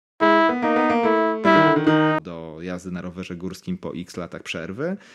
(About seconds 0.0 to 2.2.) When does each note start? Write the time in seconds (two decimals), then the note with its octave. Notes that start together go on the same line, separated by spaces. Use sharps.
0.21 G#3 E4
0.49 B3
0.62 A#3 D#4
0.76 B3
0.90 A#3
1.03 A3 E4
1.45 G3 E4
1.55 D#3
1.65 D3
1.76 D#3
1.86 D#3 D#4